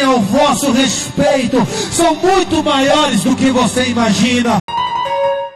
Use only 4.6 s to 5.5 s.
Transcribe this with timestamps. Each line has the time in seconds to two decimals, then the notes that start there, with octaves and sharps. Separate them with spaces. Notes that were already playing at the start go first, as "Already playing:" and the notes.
4.68 A#5
4.77 B5
4.87 A#5
4.95 B5
5.05 C#5 A#5
5.24 A#5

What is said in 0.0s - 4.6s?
ao vosso respeito são muito maiores do que você imagina,